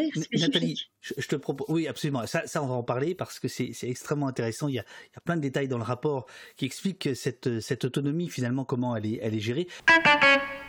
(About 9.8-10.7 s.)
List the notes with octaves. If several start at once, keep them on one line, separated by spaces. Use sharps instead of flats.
E4
D4
C#4